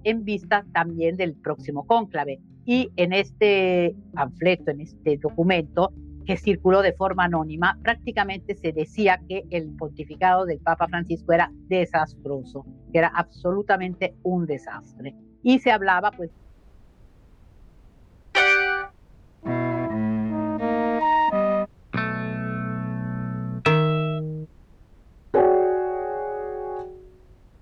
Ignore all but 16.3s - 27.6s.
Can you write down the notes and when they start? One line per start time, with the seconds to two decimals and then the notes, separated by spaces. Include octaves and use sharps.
18.35 G4 D5 F#5
19.46 B2 E4
19.90 A2
20.30 D#4
20.59 A#3 D#4
21.02 A#5
21.32 G3 B3 D#5
21.94 B1 A3
23.66 D#3 E5
25.34 F#4 G#4 C#5 D5 F#5 G5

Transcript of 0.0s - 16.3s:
en vista también del próximo cónclave. Y en este panfleto, en este documento, que circuló de forma anónima, prácticamente se decía que el pontificado del Papa Francisco era desastroso, que era absolutamente un desastre. Y se hablaba pues